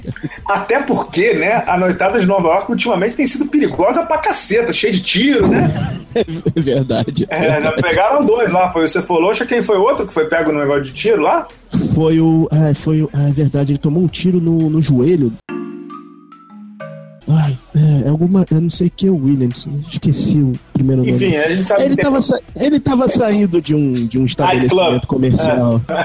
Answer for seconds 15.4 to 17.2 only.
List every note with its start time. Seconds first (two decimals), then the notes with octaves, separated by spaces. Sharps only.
15.49 F3 A3 B3 C#4 D4 F4
15.90 D6 D#6
16.32 E6
16.50 G#3
16.80 D#3 C#5 D#5 D6